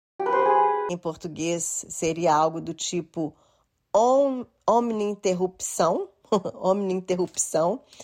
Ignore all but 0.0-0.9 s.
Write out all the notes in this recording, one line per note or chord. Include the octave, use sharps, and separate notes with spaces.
G4
B4
C5
B4
G#4